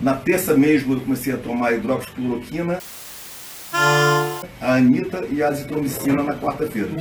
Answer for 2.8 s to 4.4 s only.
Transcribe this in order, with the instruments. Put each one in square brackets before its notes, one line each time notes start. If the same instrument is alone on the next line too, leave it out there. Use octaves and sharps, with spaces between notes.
[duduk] D3 [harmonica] D4 F4